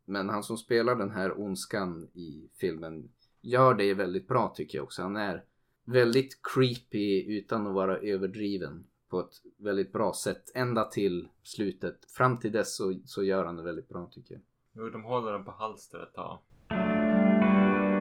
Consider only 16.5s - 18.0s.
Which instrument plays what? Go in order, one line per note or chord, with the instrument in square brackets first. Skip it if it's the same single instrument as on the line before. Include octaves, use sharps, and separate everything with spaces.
[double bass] F#3 [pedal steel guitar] A3 D4 F4
[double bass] G3
[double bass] G3 [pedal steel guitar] A#3 D4 F#4 B4